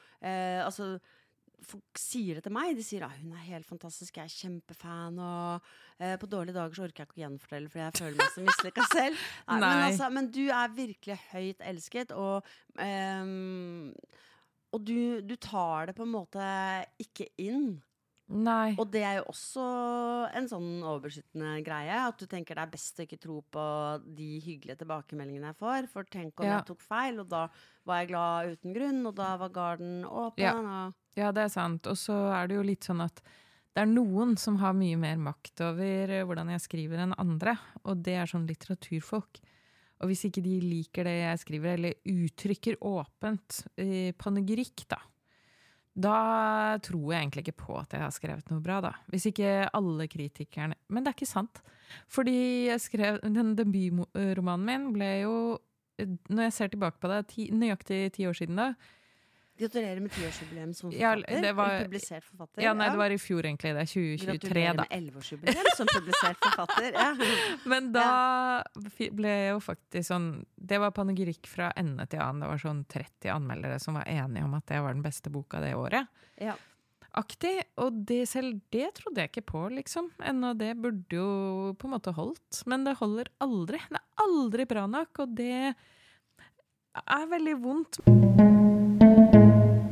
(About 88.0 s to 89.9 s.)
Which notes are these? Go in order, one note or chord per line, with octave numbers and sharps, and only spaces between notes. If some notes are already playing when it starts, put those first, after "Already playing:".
A#2 G#3
G3
G#3
A3
A3
A2 G#3